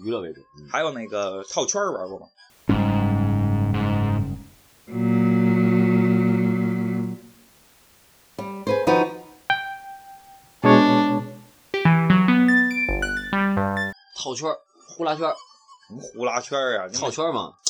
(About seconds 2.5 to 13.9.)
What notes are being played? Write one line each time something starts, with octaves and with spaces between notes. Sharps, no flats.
F#1 G#2 G3 C#4
G#2
A#2 F#3
G3
G#4 B4 C5
D#3 F3 D#4 F#4 B4
G5
B2 G#3 D4 C#5
G4
E3
F#3
B3
A6
D7
G1
F#6
A6
G3
G2
A6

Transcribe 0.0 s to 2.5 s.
娱乐为主。嗯还有那个套圈玩过吗？